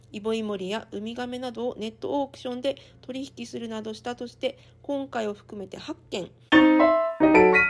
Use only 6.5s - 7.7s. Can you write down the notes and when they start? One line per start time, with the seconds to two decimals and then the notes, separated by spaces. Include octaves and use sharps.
6.52 C4 D#4 C#6 A6 F7 G7
6.79 E5 B5 C6
7.20 D#4 G4 D#5
7.34 F#3 A4 A5 B5 D7
7.52 C#6 F6 A#6 B6 D#7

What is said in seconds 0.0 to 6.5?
イボイモリやウミガメなどをネットオークションで取引するなどしたとして今回を含めて8件